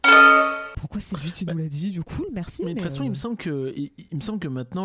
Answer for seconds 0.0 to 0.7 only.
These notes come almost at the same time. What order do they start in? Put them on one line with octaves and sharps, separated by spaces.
C#4 A4 D#5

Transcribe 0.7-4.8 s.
Pourquoi c'est lui qui nous l'a dit Du coup, merci. Mais de toute façon, euh, il me semble que, il, il me semble que maintenant,